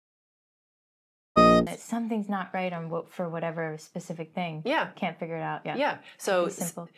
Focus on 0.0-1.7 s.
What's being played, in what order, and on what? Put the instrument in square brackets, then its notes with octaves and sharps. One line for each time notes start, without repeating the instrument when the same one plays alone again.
[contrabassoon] A#1 [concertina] D#5 D#6